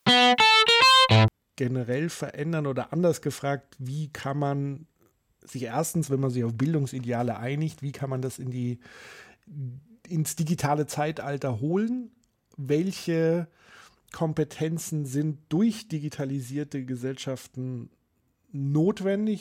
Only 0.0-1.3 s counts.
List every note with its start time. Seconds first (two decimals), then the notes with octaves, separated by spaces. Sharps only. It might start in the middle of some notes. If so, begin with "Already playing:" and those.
0.08 B3
0.40 A4
0.68 A#4
0.82 C5
1.11 A2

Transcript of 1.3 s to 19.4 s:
generell verändern oder anders gefragt, wie kann man sich erstens, wenn man sich auf Bildungsideale einigt, wie kann man das in die, ins digitale Zeitalter holen? Welche Kompetenzen sind durch digitalisierte Gesellschaften notwendig?